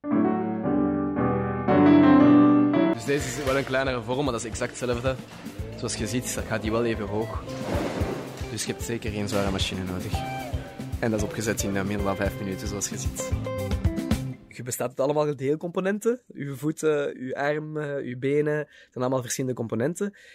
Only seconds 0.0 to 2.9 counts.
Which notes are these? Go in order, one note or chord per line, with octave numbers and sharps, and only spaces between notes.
D4
A2 F#3 E4
F#4
E2 D3 G3
E2 B2 G3
G2 D3 F#3 F#4
E4
C4
B2 G3 D4
F#3 E4